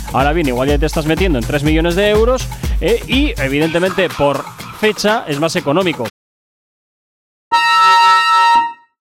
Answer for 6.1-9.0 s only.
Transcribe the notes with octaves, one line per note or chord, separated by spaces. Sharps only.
A#5 E6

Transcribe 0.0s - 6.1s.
Ahora bien, igual ya te estás metiendo en 3 millones de euros. eh, y evidentemente por fecha es más económico.